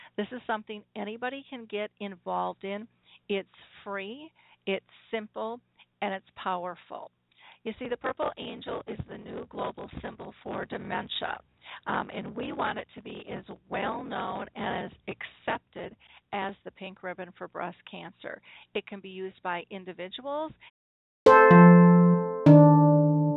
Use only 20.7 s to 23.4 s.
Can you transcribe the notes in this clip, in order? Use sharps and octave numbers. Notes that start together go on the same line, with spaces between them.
A4 C5
F3
D#3 D4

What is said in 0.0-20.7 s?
This is something anybody can get involved in. It's free, it's simple, and it's powerful. You see, the purple angel is the new global symbol for dementia. Um, and we want it to be as well known and as accepted as the pink ribbon for breast cancer. It can be used by individuals